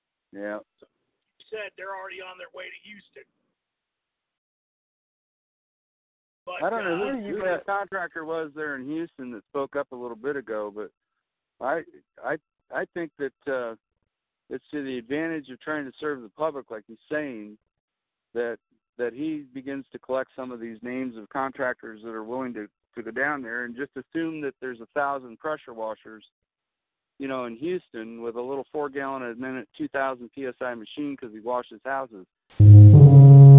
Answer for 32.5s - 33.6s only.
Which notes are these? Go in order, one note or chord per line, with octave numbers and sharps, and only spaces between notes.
G#2
D3
C#3